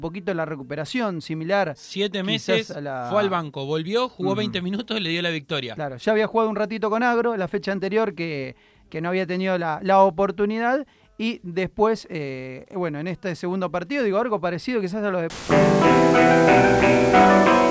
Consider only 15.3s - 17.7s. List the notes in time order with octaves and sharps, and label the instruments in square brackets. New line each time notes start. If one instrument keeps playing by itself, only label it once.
[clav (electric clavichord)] E2 D3 G3
C3 E3 B3 E4
C3 E3 B3 E4 F#5
G5
C2 B2 G3 F#5
G5
C2 B2 G3
G2 F#3 B3 E4 F#5
D5
F#3 B3 E4 C5